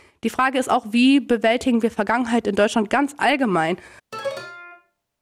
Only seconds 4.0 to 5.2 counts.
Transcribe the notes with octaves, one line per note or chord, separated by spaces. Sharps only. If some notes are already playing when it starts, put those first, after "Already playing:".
A4
G#5
C#5
D#5
F4